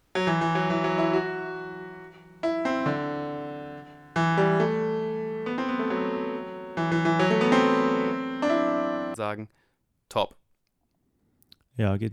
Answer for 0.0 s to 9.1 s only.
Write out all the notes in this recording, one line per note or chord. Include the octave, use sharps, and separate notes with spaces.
F#3
E3
E3
F#3
E3
F#3
E4
F#4
E4
C4
D3
E3
G3
A3
B3
C4
B3
A3
F#3
E3
E3
E3
F#3
A3
B3
C4
D4
E4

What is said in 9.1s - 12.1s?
sagen, top. Ja, geht